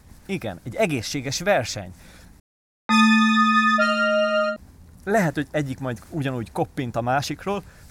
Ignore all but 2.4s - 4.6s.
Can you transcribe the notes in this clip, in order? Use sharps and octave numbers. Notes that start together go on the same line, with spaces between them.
A3 D#6 A6
D#5 F6